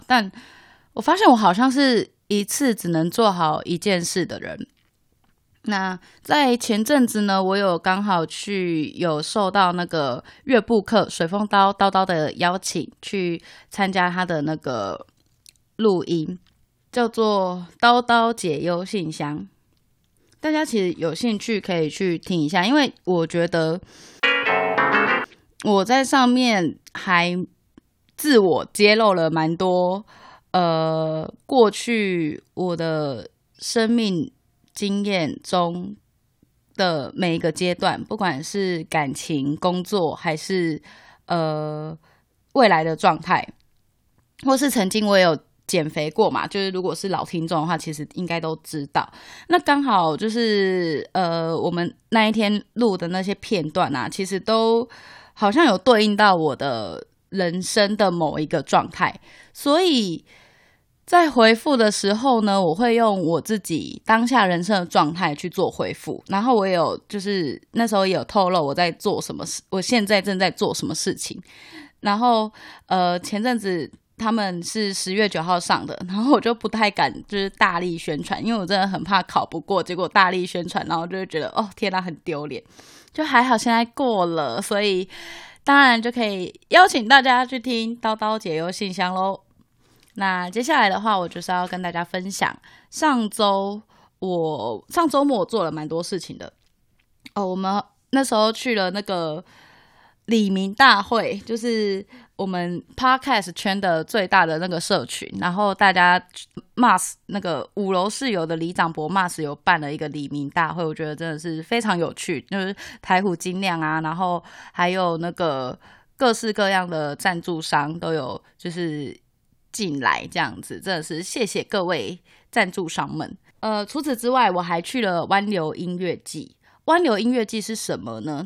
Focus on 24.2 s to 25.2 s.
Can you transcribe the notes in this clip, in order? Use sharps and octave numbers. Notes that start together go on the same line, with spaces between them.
A#3 C#4 A#4 B4 G#5
F#2 C3 C4 A4 E5
C#3 E3 G3 A3 C4 C#4
C#3 G3 G#3 A#3 D4 A4
F3 B3 G4 A#4 C5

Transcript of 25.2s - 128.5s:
我在上面还自我揭露了蛮多，呃，过去我的生命经验中的每一个阶段，不管是感情、工作，还是呃未来的状态，或是曾经我有。减肥过嘛？就是如果是老听众的话，其实应该都知道。那刚好就是呃，我们那一天录的那些片段啊，其实都好像有对应到我的人生的某一个状态。所以在回复的时候呢，我会用我自己当下人生的状态去做回复，然后我有就是那时候也有透露我在做什么事，我现在正在做什么事情。然后呃，前阵子他们是十月九号上的，然后我就不太敢就是大力宣传，因为我真的很怕考不过，结果大力宣传，然后就会觉得哦天哪，很丢脸。就还好现在过了，所以当然就可以邀请大家去听叨叨解忧信箱喽。那接下来的话，我就是要跟大家分享上周我上周末我做了蛮多事情的哦。我们那时候去了那个里民大会，就是 我们 Podcast 圈的最大的那个社群，然后大家 mas 那个五楼室友的李长博 mas 有办了一个里民大会，我觉得真的是非常有趣，就是台虎精酿啊，然后 还有那个各式各样的赞助商都有，就是。进来这样子，真的是谢谢各位赞助商们。呃，除此之外，我还去了湾流音乐季。湾流音乐季是什么呢？